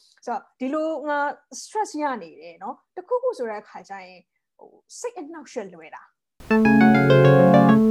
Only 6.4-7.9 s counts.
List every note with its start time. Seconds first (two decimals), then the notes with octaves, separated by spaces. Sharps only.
6.50 A3 A5
6.65 C#3 G#5
6.81 F#3 F#5
6.95 C#3 F5
7.10 A3 C5
7.24 C#3 C#5
7.39 F#3
7.54 C#3 D5
7.69 A3 C#5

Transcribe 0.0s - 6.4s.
ဆိုတော့ဒီလိုငါ stress ရနေတယ်နော်တခုခုဆိုတဲ့အခါကျရင် ဟိုစိတ်အနှောက်ယှက်လွယ်တာ